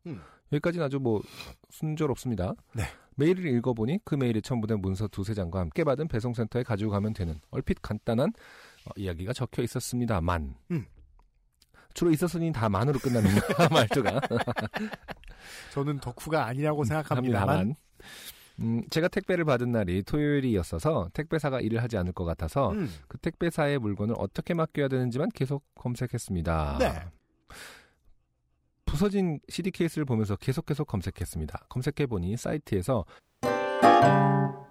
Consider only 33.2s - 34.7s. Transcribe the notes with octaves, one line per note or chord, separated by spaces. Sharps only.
C4 D4 G4
C4 D4 F4 G#4 A#4 C#5
C#3 G3